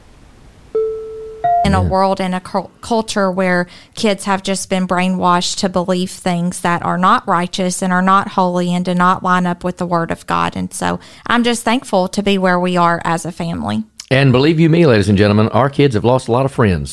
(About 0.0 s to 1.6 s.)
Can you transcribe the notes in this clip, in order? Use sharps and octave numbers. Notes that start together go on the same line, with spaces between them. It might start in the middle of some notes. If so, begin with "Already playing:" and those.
A4
F5